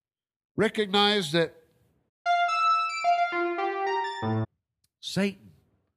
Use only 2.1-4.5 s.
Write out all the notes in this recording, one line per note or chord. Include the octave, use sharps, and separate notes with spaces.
F5
E6
D7
F5
F5
F4
G4
A#5
A6
A2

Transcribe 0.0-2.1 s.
Recognize that